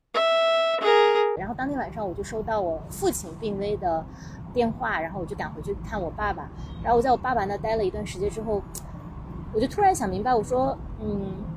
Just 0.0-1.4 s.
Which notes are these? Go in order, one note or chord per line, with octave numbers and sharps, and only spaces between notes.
E5
G#4 A#4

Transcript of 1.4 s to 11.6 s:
然后当天晚上我就收到我父亲病危的电话，然后我就赶回去看我爸爸。然后我在我爸爸那待了一段时间之后，我就突然想明白，我说，嗯，